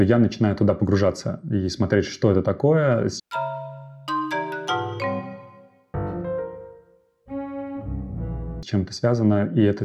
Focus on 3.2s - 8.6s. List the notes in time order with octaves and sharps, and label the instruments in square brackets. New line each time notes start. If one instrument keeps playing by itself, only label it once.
[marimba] C#3 E5 A#5 B5 F6
D#4 C6 G6
E3 G4 D5 A#5 G#6
F#6
G#2 B2 F4 F#5 A5
G3 C4 C#5
[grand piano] G1
F3
C5
A#4
[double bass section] C#4
C2 G2
A#1 E2 C#3 E3